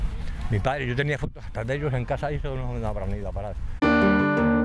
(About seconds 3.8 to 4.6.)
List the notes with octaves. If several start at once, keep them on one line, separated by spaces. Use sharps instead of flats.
D#2 D4
G3
D3
D#2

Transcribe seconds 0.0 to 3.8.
Mi padre, yo tenía fotos hasta de ellos en casa y eso no me habrán ido a parar.